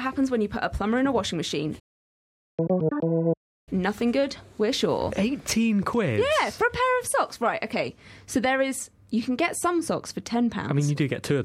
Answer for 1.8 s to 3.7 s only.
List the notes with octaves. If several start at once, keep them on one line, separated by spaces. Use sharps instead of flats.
E3
F#3
D#3
D4
E3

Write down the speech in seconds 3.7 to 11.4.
Nothing good, we're sure. 18 quid. Yeah, for a pair of socks. Right, okay. So there is you can get some socks for ten pounds. I mean, you do get two of